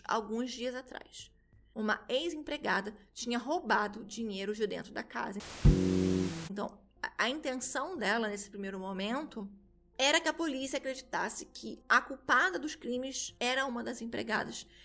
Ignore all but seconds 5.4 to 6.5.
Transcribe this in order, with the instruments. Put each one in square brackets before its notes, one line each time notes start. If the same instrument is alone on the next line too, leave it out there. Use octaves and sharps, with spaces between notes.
[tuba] F#2 [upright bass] E3 E4